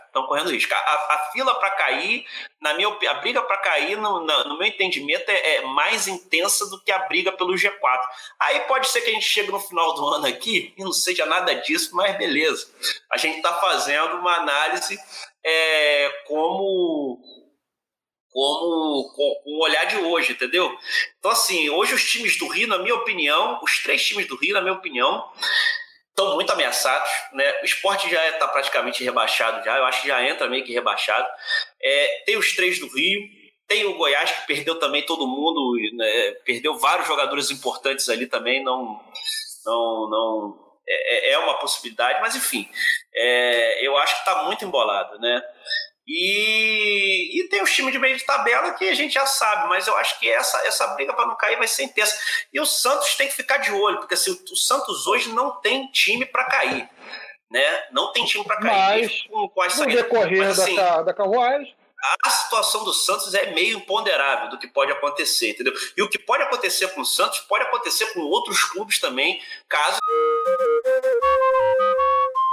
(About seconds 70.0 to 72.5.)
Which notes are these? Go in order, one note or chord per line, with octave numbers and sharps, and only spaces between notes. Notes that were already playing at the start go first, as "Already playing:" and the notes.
Already playing: D#6
A#4
C5
C5
A#4
C5
C5
A#4
C5 C#6
C6
C6
A#5
D#6
C#6
C6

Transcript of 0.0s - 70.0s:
Estão correndo risco. A, a fila para cair, na minha a briga para cair, no, no, meu entendimento, é, é, mais intensa do que a briga pelo G4. Aí pode ser que a gente chegue no final do ano aqui e não seja nada disso, mas beleza. A gente está fazendo uma análise é, como como com, o olhar de hoje, entendeu? Então, assim, hoje os times do Rio, na minha opinião, os três times do Rio, na minha opinião, estão muito ameaçados, né? O esporte já está praticamente rebaixado já, eu acho que já entra meio que rebaixado. É, tem os três do Rio, tem o Goiás que perdeu também todo mundo, né? perdeu vários jogadores importantes ali também, não, não, não é, é, é uma possibilidade, mas enfim, é, eu acho que está muito embolado, né? E, e tem os times de meio de tabela que a gente já sabe, mas eu acho que essa, essa briga para não cair vai ser intensa. E o Santos tem que ficar de olho, porque assim, o, Santos hoje não tem time para cair. Né? Não tem time para cair. Mas, com, com no decorrer mas, assim, da, da carruagem. A situação do Santos é meio imponderável do que pode acontecer, entendeu? E o que pode acontecer com o Santos pode acontecer com outros clubes também, caso